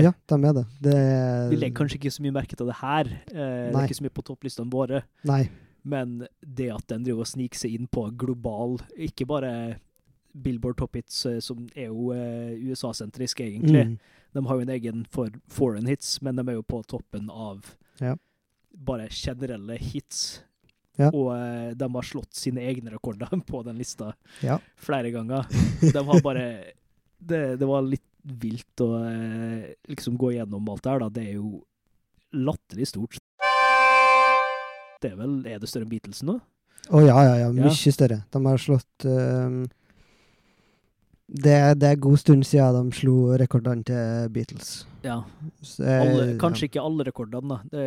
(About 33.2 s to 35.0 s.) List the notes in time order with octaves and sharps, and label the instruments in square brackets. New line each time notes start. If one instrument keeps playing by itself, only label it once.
[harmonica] C5 D5 G5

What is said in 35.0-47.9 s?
Det er vel Er det større enn Beatles nå? Å oh, ja, ja. Ja. Mye større. De har slått ehm, det, det er god stund siden de slo rekordene til Beatles. Ja. Så, eh, Alle, kanskje ikke alle rekordene, da.